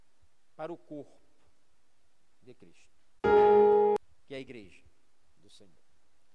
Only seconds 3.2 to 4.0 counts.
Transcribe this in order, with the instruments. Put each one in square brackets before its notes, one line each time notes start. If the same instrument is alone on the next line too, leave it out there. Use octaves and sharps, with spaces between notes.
[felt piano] G#3 [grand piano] G#4 A#4